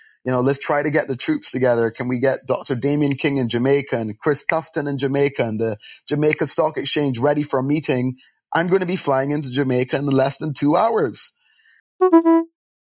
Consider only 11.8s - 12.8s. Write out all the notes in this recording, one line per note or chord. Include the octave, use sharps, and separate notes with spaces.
F#4
E4
E4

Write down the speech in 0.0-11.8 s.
You know, let's try to get the troops together. Can we get Dr. Damien King in Jamaica and Chris Tufton in Jamaica and the Jamaica Stock Exchange ready for a meeting? I'm going to be flying into Jamaica in less than two hours.